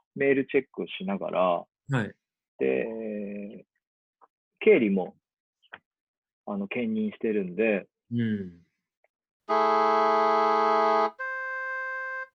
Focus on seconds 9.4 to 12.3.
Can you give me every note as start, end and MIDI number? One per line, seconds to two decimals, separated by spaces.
9.49 11.06 57
9.49 11.06 64
9.49 11.06 68
11.19 12.23 72